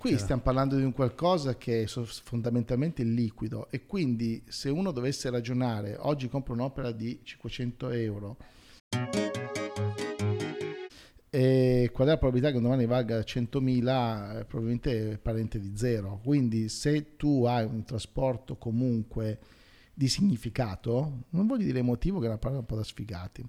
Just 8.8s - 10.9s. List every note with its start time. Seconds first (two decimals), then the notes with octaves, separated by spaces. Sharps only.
8.92 B2 C#5
9.13 G#3 D#4
9.34 B2 G#4
9.55 G#3 D#4
9.76 G#2
9.98 D#3 B3 D#4
10.18 G#2 F#4
10.40 D#3 B3 D#4
10.61 D#3